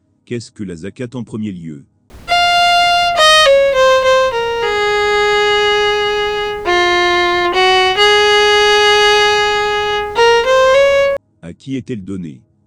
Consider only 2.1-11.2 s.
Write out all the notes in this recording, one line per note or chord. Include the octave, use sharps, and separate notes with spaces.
F5
D#5
C#5
C5
C5
A#4
G#4
F4
F#4
G#4
A#4
C5
C#5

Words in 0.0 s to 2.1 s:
qu'est-ce que la zakat en premier lieu?